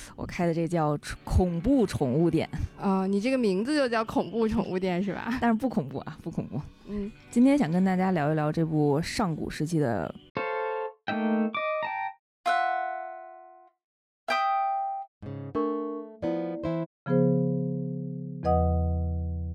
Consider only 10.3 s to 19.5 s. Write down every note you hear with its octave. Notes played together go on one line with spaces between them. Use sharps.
A4 C5 C#5 F5
A3 A#3 D#4 E5 G5
D#5 D6
G5 A5 A#5
F4 E5 F#5
E5 G5 D#6
G#2 C#3
A3 D4 A#4 C#6
F3 B3 E4 D5
E3 E4 C5
C#3 F3 B3 G#4 C5
E2 F3 B4 D#5 F#5 D#6